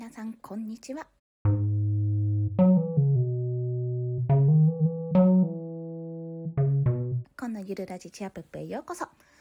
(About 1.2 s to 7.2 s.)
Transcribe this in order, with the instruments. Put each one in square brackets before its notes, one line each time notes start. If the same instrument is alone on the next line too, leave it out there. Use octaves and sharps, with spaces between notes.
[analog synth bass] G#2
F#3
E3
C#3
B2
C#3
D#3
E3
D#3
E3
F#3
E3
C#3
B2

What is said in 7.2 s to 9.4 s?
今のゆるラジチアプップへようこそ。